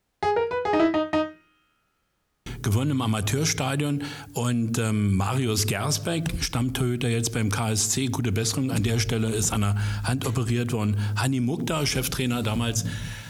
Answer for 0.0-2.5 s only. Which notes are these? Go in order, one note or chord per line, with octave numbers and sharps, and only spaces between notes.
G#4
A#4
B4
G#4
D#4
E4
D#4
D#4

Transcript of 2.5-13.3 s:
gewonnen im Amateurstadion. Und ähm, Marius Gersbeck, Stammtorhüter jetzt beim KSC, gute Besserung an der Stelle, ist an der Hand operiert worden. Hanni Mukta, Cheftrainer damals,